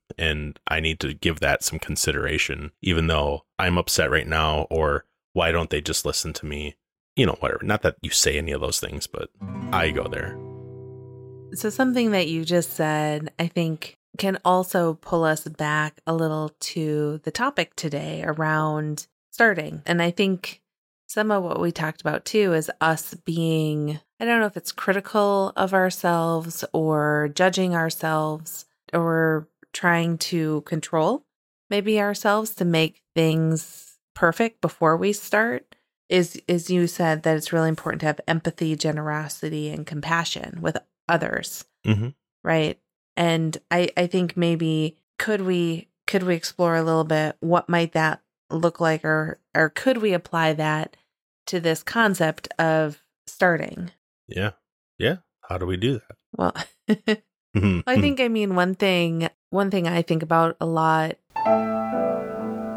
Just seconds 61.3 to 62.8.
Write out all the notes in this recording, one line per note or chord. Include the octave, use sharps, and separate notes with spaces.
A5
A2 E5 G5
G3 B3
A2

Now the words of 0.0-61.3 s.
and i need to give that some consideration even though i'm upset right now or why don't they just listen to me you know whatever not that you say any of those things but i go there So, something that you just said, I think, can also pull us back a little to the topic today around starting. And I think some of what we talked about too is us being, I don't know if it's critical of ourselves or judging ourselves or trying to control maybe ourselves to make things perfect before we start. Is, is you said that it's really important to have empathy, generosity, and compassion with others mm-hmm. right? And i i think maybe could we could we explore a little bit what might that look like or or could we apply that to this concept of starting? Yeah. Yeah. How do we do that? Well Mhm. i think i mean one thing one thing i think about a lot